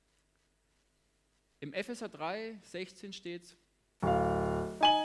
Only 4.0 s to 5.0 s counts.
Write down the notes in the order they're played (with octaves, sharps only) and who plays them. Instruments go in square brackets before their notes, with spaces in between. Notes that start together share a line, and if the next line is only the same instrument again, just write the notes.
[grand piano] D1 F5
D#4 G#5 F#7